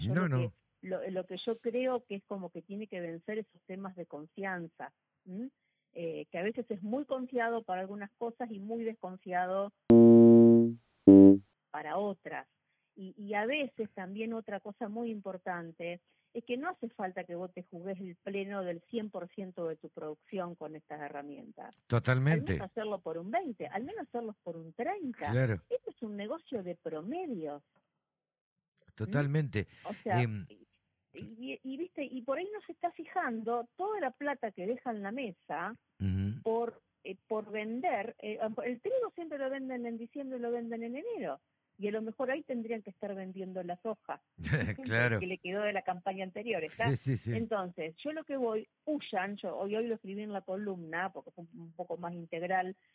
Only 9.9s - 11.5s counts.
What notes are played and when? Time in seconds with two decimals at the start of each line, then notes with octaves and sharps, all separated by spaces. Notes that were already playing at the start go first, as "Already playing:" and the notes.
Already playing: A#2
11.07 G2